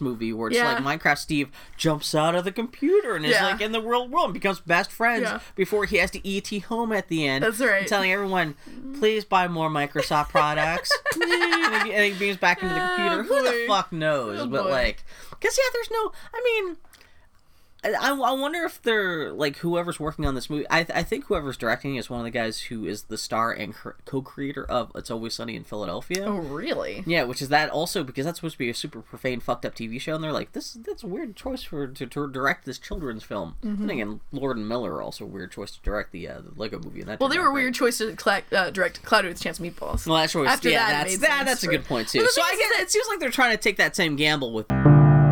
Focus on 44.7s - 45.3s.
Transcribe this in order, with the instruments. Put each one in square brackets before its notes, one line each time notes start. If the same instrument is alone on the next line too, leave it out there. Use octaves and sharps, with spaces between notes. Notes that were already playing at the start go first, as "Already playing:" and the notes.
Already playing: [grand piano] C2
[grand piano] A#2 [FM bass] D3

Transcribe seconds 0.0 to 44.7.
movie, where it's Yeah. like Minecraft Steve jumps out of the computer and is Yeah. like in the real world and becomes best friends Yeah. before he has to ET home at the end. That's right. Telling everyone, please buy more Microsoft products. and, he, and he beams back into the computer. Who the fuck knows? Oh, but boy. like, because yeah, there's no. I mean. I, I wonder if they're like whoever's working on this movie. I, I think whoever's directing is one of the guys who is the star and co-creator of It's Always Sunny in Philadelphia. Oh, really? Yeah, which is that also because that's supposed to be a super profane, fucked up TV show, and they're like, this that's a weird choice for to, to direct this children's film. Mm-hmm. And again, Lord and Miller are also a weird choice to direct the uh, the Lego movie. And that Well, they were a weird choice to uh, direct Cloudy with Chance Meatballs. Well, that's choice. After yeah, that, that's that, that's a good point too. So I guess that- it seems like they're trying to take that same gamble with